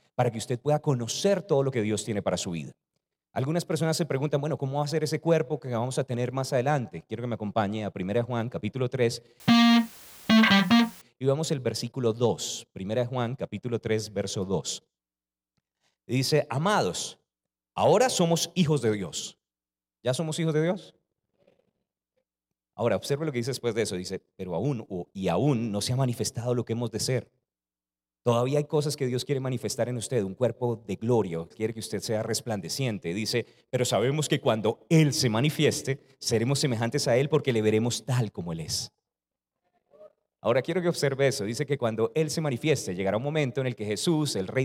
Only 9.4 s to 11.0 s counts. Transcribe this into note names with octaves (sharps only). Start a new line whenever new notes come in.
A#3
A3
G3
A#3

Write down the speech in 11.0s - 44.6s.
y vamos el versículo 2. 1 Juan capítulo 3 verso 2. Dice, amados, ahora somos hijos de Dios. ¿Ya somos hijos de Dios? Ahora, observe lo que dice después de eso. Dice, pero aún, y aún no se ha manifestado lo que hemos de ser. Todavía hay cosas que Dios quiere manifestar en usted, un cuerpo de gloria, quiere que usted sea resplandeciente. Dice, pero sabemos que cuando Él se manifieste, seremos semejantes a Él porque le veremos tal como Él es. Ahora quiero que observe eso. Dice que cuando Él se manifieste, llegará un momento en el que Jesús, el Rey